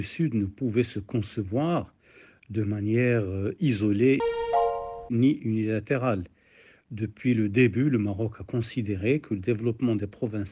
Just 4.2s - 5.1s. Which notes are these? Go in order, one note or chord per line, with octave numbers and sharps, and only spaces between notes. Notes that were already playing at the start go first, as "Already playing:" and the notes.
Already playing: A#4
C#5 F5 G#5 C6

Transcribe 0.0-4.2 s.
Sud ne pouvait se concevoir de manière isolée